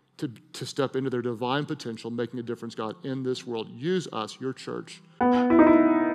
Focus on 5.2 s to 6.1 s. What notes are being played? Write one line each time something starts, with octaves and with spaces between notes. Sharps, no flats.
B3
E4
D#4
E4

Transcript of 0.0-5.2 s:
to, to step into their divine potential, making a difference, God, in this world. Use us, your church,